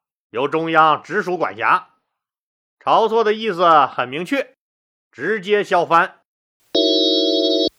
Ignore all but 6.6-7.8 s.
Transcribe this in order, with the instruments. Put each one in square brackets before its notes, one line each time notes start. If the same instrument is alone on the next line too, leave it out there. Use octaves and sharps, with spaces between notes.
[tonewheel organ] D#4 E4 F#4 A#4 C#5 E5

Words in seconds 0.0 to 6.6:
由中央直属管辖。晁错的意思很明确，直接削藩。